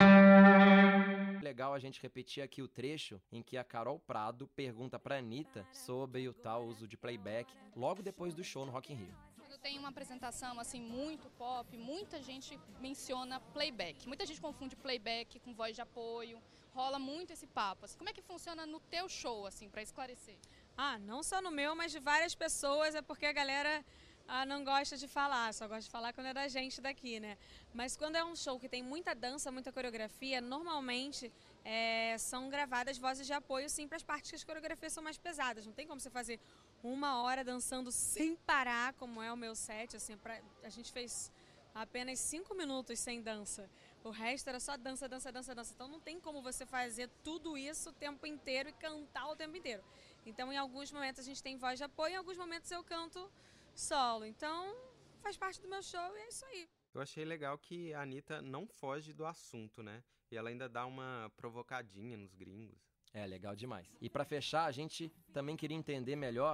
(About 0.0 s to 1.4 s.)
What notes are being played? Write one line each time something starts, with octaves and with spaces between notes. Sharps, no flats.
G3